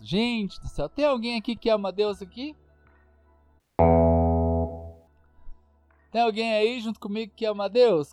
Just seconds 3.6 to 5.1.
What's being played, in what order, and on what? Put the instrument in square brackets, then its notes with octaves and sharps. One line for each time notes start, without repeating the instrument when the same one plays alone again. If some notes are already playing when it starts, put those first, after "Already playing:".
[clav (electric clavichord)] E2